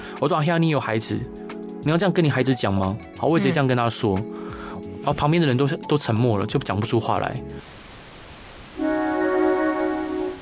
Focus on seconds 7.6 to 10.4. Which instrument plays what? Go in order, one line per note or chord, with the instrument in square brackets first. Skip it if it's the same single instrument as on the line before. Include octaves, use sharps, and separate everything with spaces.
[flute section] C#4 D#4 F#4